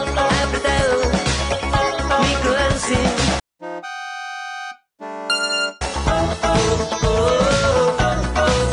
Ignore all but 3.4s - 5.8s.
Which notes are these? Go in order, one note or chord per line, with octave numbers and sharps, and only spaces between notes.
F3 D#4
F#5 G5 D#6
G3 A3 D4
F6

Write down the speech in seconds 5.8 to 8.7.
Oh, oh, oh,